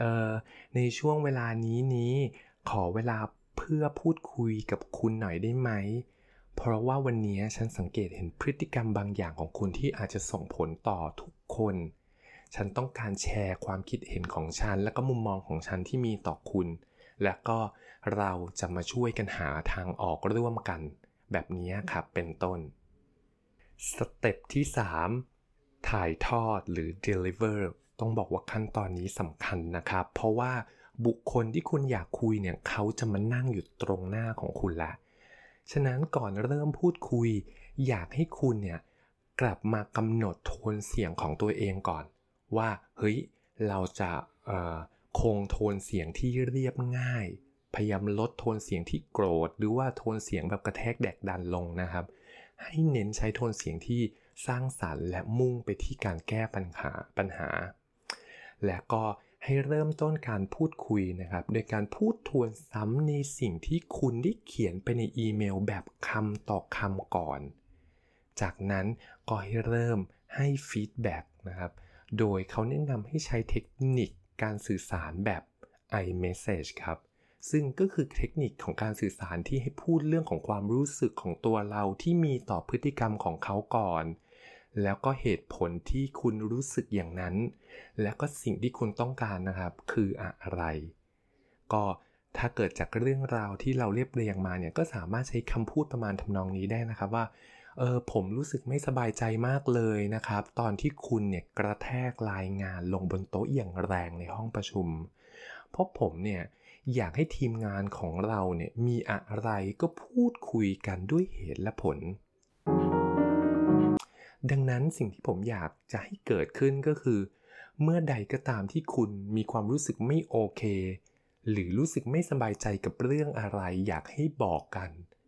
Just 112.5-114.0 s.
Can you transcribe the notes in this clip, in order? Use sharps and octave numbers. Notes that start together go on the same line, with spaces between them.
F2 D#3 F#3 G#4
A#4
D4
D#4
D#4
D#4
G#2 D#3 F#3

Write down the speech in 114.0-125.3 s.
ดังนั้นสิ่งที่ผมอยากจะให้เกิดขึ้นก็คือเมื่อใดก็ตามที่คุณมีความรู้สึกไม่โอเคหรือรู้สึกไม่สบายใจกับเรื่องอะไร อยากให้บอกกัน